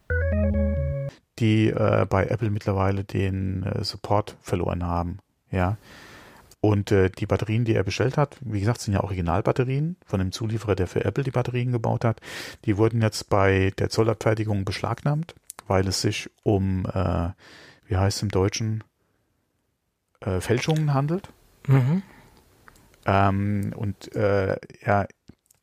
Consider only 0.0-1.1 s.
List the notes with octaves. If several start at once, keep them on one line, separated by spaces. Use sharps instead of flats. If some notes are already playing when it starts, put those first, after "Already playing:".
E2 B4
C#5
G#3 D#5
C#5
D#2 C#5
C#3